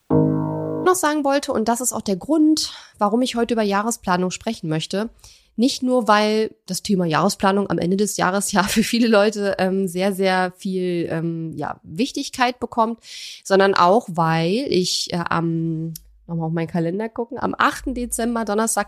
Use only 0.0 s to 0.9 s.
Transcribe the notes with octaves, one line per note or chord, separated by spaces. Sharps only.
G#1